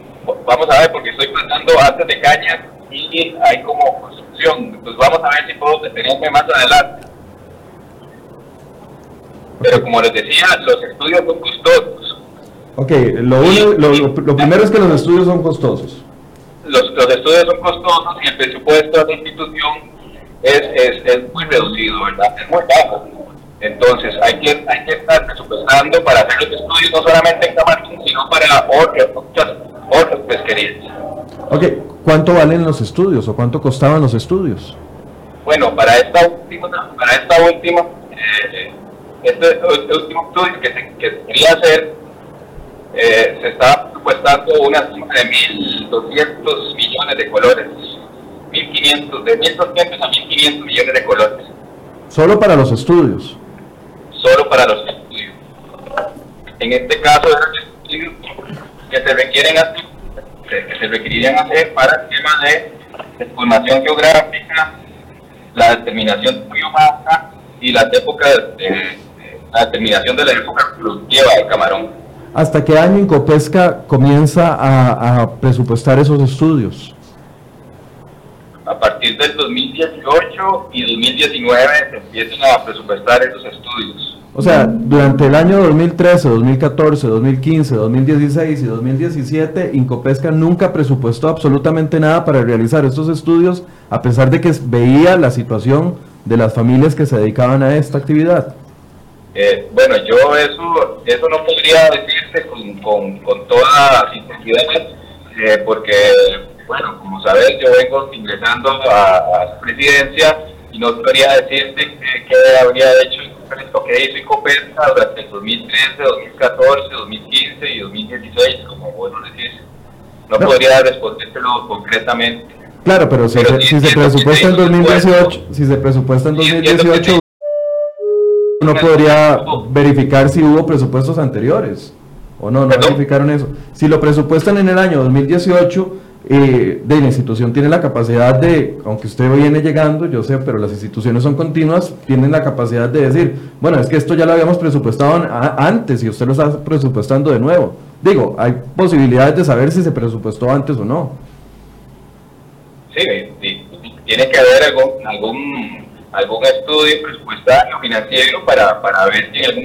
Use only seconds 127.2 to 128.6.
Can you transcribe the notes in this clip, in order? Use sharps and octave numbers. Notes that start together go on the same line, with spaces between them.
D5
G#4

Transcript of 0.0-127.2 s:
Vamos a ver, porque estoy pasando antes de cañas y hay como construcción. Entonces vamos a ver si puedo detenerme más adelante. Pero como les decía, los estudios son costosos. Ok, lo, uno, lo, lo, primero es que los estudios son costosos. Los, los estudios son costosos y el presupuesto de la institución es, es, es muy reducido, ¿verdad? Es muy bajo. Entonces hay que, hay que estar presupuestando para hacer los estudios no solamente en Camarón, sino para otras, otras, otras pesquerías. Ok, ¿cuánto valen los estudios o cuánto costaban los estudios? Bueno, para esta última, para esta última, eh, este, este, último estudio que se, que quería hacer, eh, se está presupuestando una cifra de 1.200 millones de colores. 1.500, de 1.200 a 1.500 millones de colones. Solo para los estudios. Solo para los estudios. En este caso, estudios que se requieren hacer, que se requerirían hacer para el tema de información geográfica, la determinación biomasa y las épocas de, la determinación de la época productiva del camarón. ¿Hasta qué año Incopesca comienza a, a presupuestar esos estudios? A partir del 2018 y 2019 se empiezan a presupuestar esos estudios. O sea, durante el año 2013, 2014, 2015, 2016 y 2017, Incopesca nunca presupuestó absolutamente nada para realizar estos estudios, a pesar de que veía la situación de las familias que se dedicaban a esta actividad. Eh, bueno, yo eso, eso no podría decirse con, con, con toda sinceridad, eh, porque, bueno, como sabes, yo vengo ingresando a, a presidencia y no podría decirte qué habría hecho lo que hizo Incopesca durante el 2013, 2014, 2015 y 2016, como bueno decís. No, no. podría respondértelo concretamente. Claro, pero si, pero se, si se presupuesta en 2018, si se presupuesta en 2018,